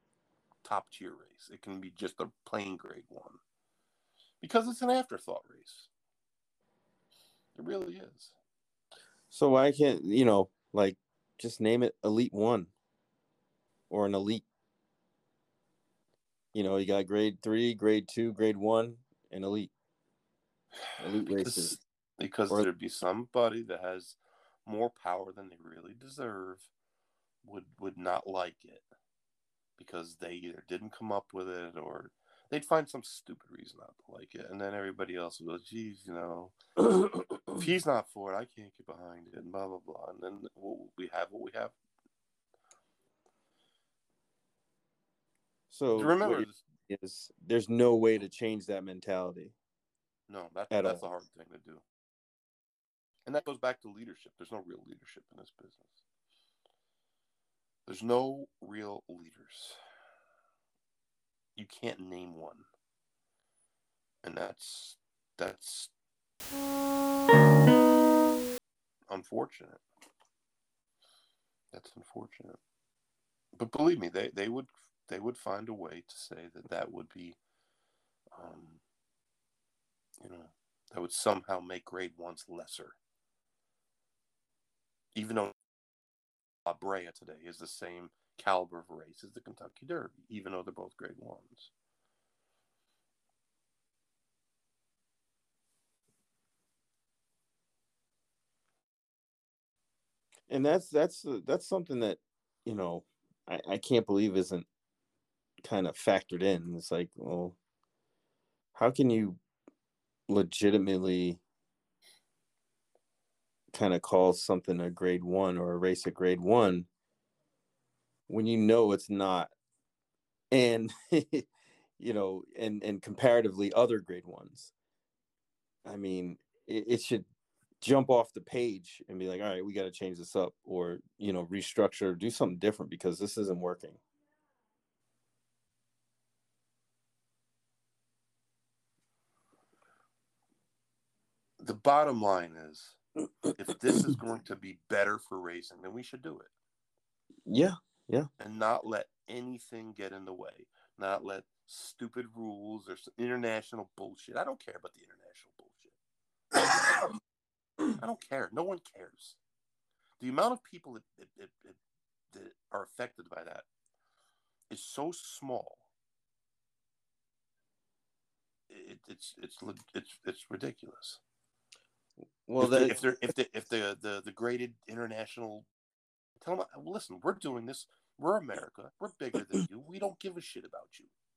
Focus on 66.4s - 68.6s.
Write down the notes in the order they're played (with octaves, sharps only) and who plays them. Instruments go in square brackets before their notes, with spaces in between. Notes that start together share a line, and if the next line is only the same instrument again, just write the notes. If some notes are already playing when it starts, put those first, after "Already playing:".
[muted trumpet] C#4
[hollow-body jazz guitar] D2 A#4
[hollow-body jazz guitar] B3 [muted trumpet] D#4